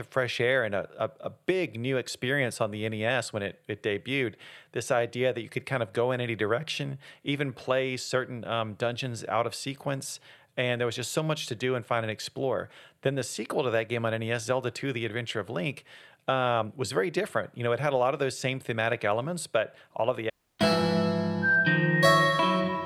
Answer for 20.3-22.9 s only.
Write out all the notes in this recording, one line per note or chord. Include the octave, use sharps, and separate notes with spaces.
G#2 E3 F3 E4 E5
G6
D#3 F3 A#6
C#5 E5
F#3 E4